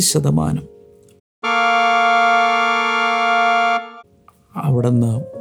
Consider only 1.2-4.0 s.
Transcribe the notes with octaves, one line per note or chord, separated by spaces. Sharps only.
A#3 A4 F5 C#6 D6 F6